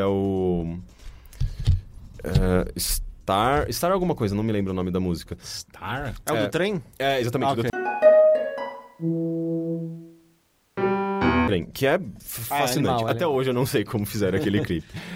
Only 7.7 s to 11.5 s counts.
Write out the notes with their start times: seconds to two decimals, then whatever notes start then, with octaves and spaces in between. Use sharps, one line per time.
7.73 F#4
7.85 G#5
8.02 D#5
8.35 C#5
8.58 B5
9.01 E3
10.77 G3
11.21 E2